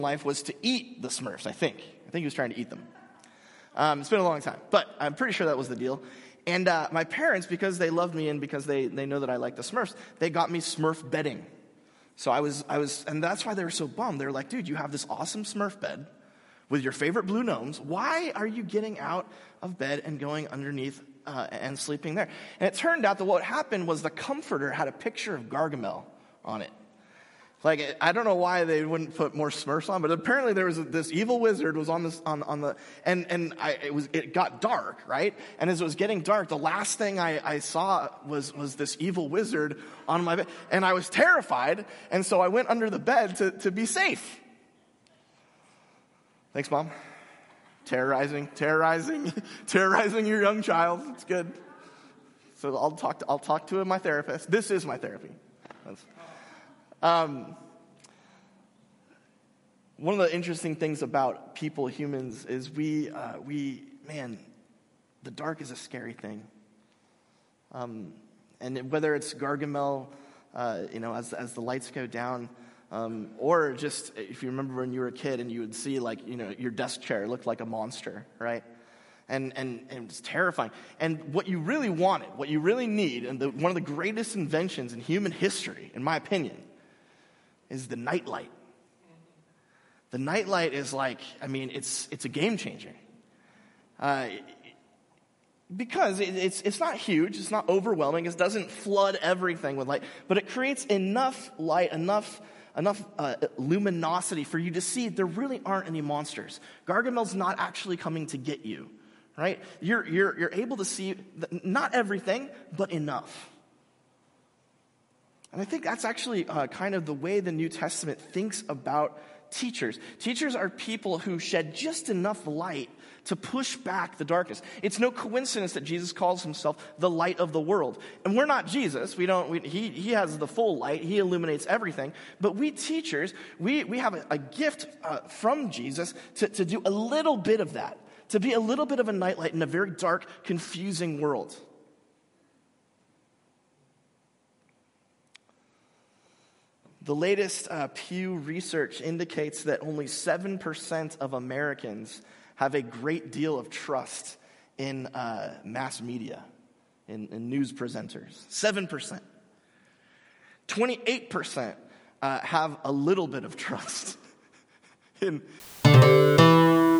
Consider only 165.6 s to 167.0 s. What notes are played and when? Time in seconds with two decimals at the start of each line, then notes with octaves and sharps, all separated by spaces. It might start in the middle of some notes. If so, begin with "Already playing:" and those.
165.85 D3
165.94 C3
166.02 D3
166.38 E3